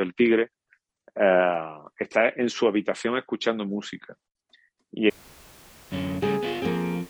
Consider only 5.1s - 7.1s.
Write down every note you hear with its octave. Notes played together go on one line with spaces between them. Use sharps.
F#2 D3 C#4
C#3 G3 A3 G#4
B3 E4 F4
F3 A#3 C4 G#4